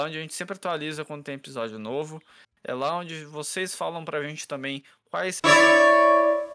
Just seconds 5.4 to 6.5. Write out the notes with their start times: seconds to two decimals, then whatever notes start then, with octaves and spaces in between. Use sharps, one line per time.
5.44 E4 C#5 D5